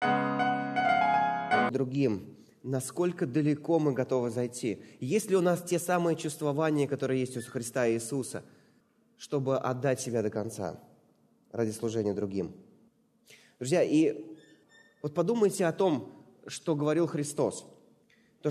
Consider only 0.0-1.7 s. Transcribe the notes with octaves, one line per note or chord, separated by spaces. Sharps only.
C#3 G#3 B3 F#5
F#5
F#5
F5
F#5
G#5
G#5
A#2 G#3 B3 F#5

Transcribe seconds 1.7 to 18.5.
другим, насколько далеко мы готовы зайти? Есть ли у нас те самые чувствования, которые есть у Христа и Иисуса, чтобы отдать себя до конца ради служения другим? Друзья, и вот подумайте о том, что говорил Христос– то,